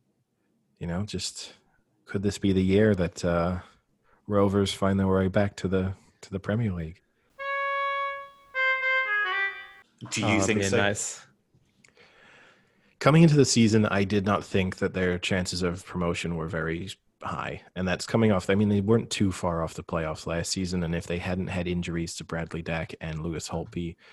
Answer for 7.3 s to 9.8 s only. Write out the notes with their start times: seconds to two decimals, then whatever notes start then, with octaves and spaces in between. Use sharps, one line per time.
7.40 C#5
8.55 C5
8.82 C5
9.07 G#4
9.25 F#4
9.32 G4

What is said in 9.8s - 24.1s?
Do you oh, think so? Nice. Coming into the season, I did not think that their chances of promotion were very high, and that's coming off. I mean, they weren't too far off the playoffs last season, and if they hadn't had injuries to Bradley Dack and Lewis Holtby